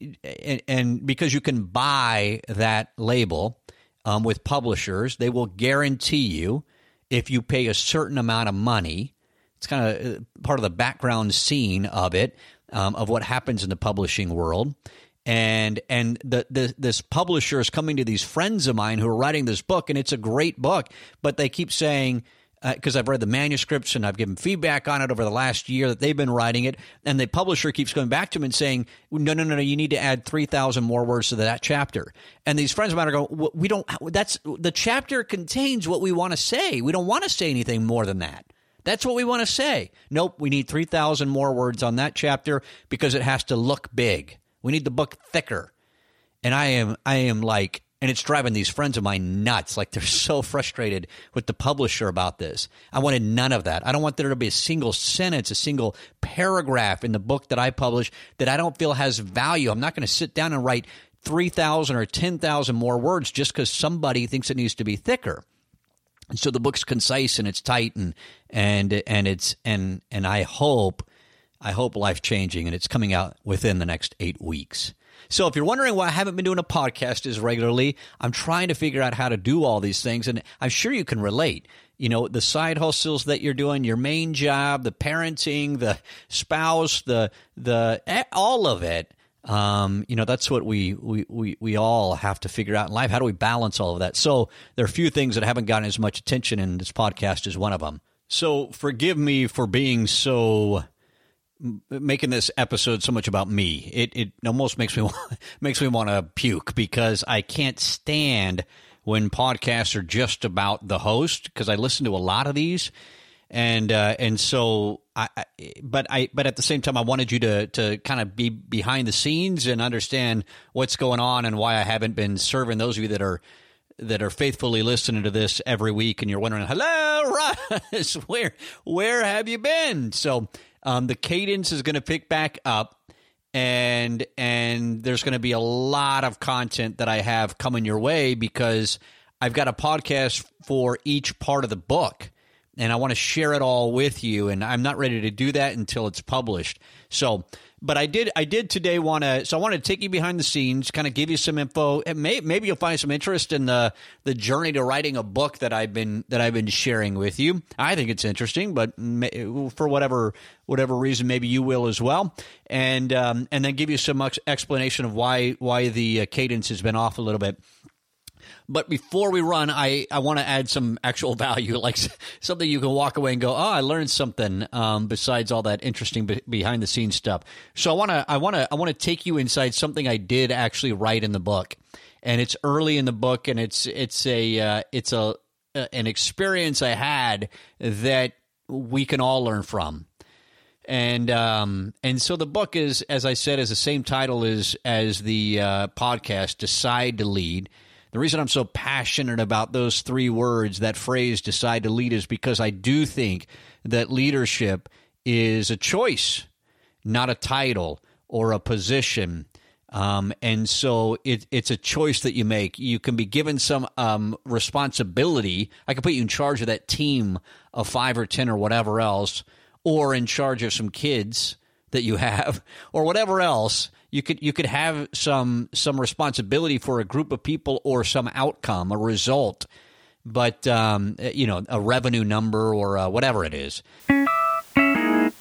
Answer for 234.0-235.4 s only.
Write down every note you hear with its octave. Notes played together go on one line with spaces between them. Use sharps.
C#4
E5 D6 E6
C#4 E5
G#3 A#3 D#4 E4 G#4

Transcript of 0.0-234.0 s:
and, and because you can buy that label um, with publishers, they will guarantee you if you pay a certain amount of money it's kind of uh, part of the background scene of it, um, of what happens in the publishing world. And and the, the this publisher is coming to these friends of mine who are writing this book, and it's a great book, but they keep saying because uh, I've read the manuscripts and I've given feedback on it over the last year that they've been writing it, and the publisher keeps going back to them and saying, "No, no, no, no, you need to add three thousand more words to that chapter." And these friends of mine are going, "We don't. That's the chapter contains what we want to say. We don't want to say anything more than that." That's what we want to say. Nope, we need 3,000 more words on that chapter because it has to look big. We need the book thicker. And I am I am like and it's driving these friends of mine nuts. Like they're so frustrated with the publisher about this. I wanted none of that. I don't want there to be a single sentence, a single paragraph in the book that I publish that I don't feel has value. I'm not going to sit down and write 3,000 or 10,000 more words just because somebody thinks it needs to be thicker so the book's concise and it's tight and and and it's and and I hope I hope life changing and it's coming out within the next eight weeks. So if you're wondering why I haven't been doing a podcast as regularly, I'm trying to figure out how to do all these things and I'm sure you can relate. You know, the side hustles that you're doing, your main job, the parenting, the spouse, the the eh, all of it um, you know, that's what we, we, we, we all have to figure out in life. How do we balance all of that? So there are a few things that haven't gotten as much attention, and this podcast is one of them. So forgive me for being so making this episode so much about me. It it almost makes me makes me want to puke because I can't stand when podcasts are just about the host because I listen to a lot of these and uh, and so I, I, but I but at the same time I wanted you to to kind of be behind the scenes and understand what's going on and why I haven't been serving those of you that are that are faithfully listening to this every week and you're wondering hello Russ where where have you been? So um, the cadence is going to pick back up and and there's going to be a lot of content that I have coming your way because I've got a podcast for each part of the book and I want to share it all with you. And I'm not ready to do that until it's published. So, but I did, I did today want to, so I wanted to take you behind the scenes, kind of give you some info. May, maybe you'll find some interest in the, the journey to writing a book that I've been, that I've been sharing with you. I think it's interesting, but may, for whatever, whatever reason, maybe you will as well. And, um, and then give you some explanation of why, why the uh, cadence has been off a little bit. But before we run, I, I want to add some actual value, like something you can walk away and go, oh, I learned something. Um, besides all that interesting be- behind the scenes stuff. So I want to I want to I want to take you inside something I did actually write in the book, and it's early in the book, and it's it's a uh, it's a an experience I had that we can all learn from and um, and so the book is, as I said, is the same title as as the uh, podcast. Decide to lead. The reason I'm so passionate about those three words, that phrase, decide to lead, is because I do think that leadership is a choice, not a title or a position. Um, and so it, it's a choice that you make. You can be given some um, responsibility. I can put you in charge of that team of five or 10 or whatever else. or in charge of some kids that you have or whatever else you could you could have some some responsibility for a group of people or some outcome a result. But um, you know a revenue number or uh, whatever it is.